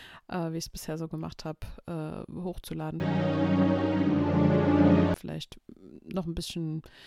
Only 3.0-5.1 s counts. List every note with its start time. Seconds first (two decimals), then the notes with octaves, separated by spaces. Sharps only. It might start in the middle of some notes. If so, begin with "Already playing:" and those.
Already playing: G2 D#3 F#3 C#4 D#4
3.33 C#4 D#4
3.99 F#2 D3 F3 G#3 D4
4.31 C#4
4.64 C#4 D#4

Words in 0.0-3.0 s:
äh, wie ich es bisher so gemacht habe, äh, hochzuladen.